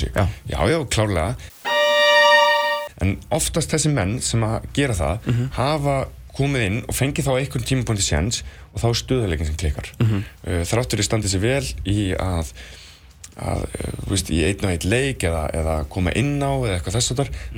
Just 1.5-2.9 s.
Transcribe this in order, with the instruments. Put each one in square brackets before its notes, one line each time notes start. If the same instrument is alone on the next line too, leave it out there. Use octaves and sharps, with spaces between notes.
[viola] D5 A#5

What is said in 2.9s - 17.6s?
en oftast þessi menn sem að gera það hafa komið inn og fengið þá einhvern tímapunkti séns og þá er stöðuleikin sem klikkar. Mm -hmm. þráttur í standið sér vel í að að, eh, þú veist, í einn og einn leik eða, eða koma inn á eða eitthvað þess að þar mm.